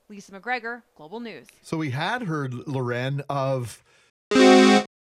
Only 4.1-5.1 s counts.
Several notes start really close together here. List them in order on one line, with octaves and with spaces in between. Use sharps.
G#3 C4 F#4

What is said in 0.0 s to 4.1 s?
Lisa McGregor, Global News. So we had heard, Loren, of